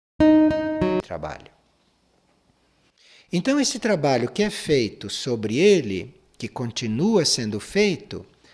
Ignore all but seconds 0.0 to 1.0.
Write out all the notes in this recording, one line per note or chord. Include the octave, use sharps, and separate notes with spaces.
D#4
D#4
F#3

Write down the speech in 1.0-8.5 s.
trabalho. Então, esse trabalho que é feito sobre ele, que continua sendo feito,